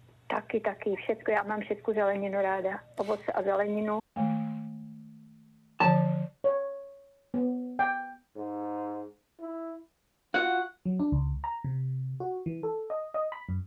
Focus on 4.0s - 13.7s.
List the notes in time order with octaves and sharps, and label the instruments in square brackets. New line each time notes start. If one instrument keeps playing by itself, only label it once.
[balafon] D#3 G#3 A3
[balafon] D3 E3 F3 [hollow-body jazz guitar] A5
[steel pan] C#5
B3
G5
[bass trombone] G#2
E4
[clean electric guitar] F4 F#4 [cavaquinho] F#5
[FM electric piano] F#3
D4
C#2
A#5
C3
F#4
E3
A4
D#5
D#5
B5
F#2